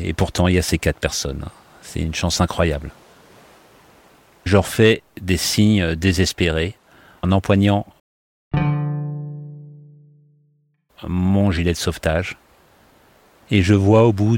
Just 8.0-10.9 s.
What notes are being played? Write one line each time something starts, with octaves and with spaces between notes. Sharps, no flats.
D3 F3